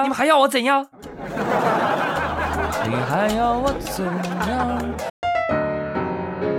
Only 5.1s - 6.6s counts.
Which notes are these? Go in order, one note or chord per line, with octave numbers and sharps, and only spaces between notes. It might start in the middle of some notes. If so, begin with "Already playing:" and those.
F5
E5
E1 D2 D3 F#3 D#5
F#1 F2 C3 D#3 F#3
C#3 F3 G#3 C#4